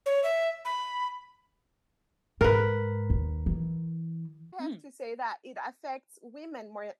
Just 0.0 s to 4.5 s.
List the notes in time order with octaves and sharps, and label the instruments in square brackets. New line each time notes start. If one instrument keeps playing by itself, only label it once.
[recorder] C#5
E5
B5
[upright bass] G#2 [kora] A#4 B4
[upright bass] D#2
E3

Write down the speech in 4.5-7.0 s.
have Mhm. to say that it affects women more